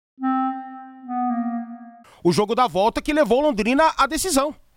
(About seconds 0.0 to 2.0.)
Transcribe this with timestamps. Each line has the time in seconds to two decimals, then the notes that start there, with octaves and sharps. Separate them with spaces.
0.20 C4
1.03 B3
1.30 A#3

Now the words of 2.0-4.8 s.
o jogo da volta que levou Londrina à decisão.